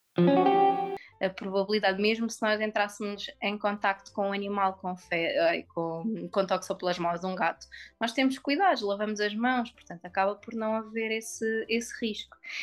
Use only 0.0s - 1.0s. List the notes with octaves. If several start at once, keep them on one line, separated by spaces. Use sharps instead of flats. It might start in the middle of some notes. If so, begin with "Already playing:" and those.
F3
C#4
F#4
G4